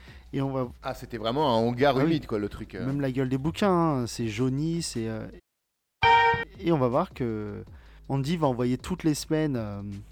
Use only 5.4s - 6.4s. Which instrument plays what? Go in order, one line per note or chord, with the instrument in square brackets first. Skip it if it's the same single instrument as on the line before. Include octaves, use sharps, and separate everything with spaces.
[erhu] A#4 [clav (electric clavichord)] G5